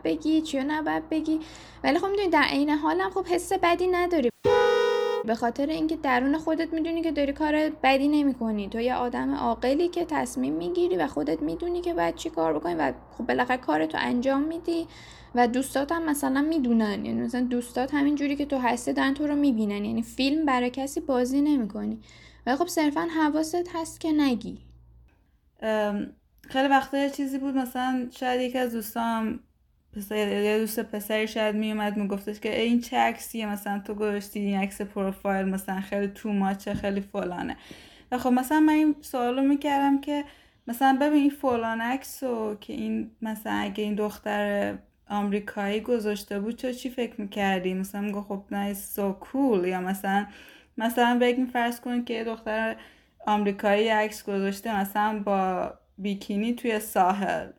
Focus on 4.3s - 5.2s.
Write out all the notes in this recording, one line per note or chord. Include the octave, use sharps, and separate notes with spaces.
G#4 A#4 B4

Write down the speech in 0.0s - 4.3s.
بگی چیو نباید بگی. ولی خب می‌دونی در عین حالم خب حس بدی نداری.